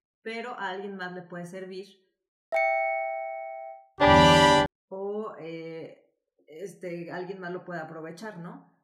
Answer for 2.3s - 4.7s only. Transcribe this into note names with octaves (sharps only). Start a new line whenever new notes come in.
E5 G5 C#7
G1 E2 D4 G4 C#5 D5 G#5 B5